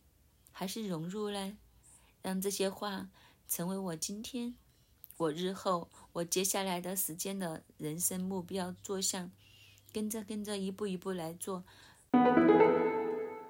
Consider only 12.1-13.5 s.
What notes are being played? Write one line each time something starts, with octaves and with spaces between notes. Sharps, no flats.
B3
B4
E4
G#4
A4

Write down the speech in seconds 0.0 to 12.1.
还是融入呢？让这些话成为我今天、我日后、我接下来的时间的人生目标做向，跟着跟着一步一步来做，